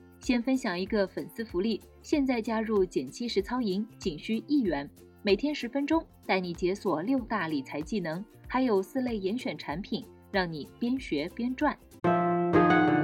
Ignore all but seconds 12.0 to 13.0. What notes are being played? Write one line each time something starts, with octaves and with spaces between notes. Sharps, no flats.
F3 E5
D#3 F3 G#4
F#5
D3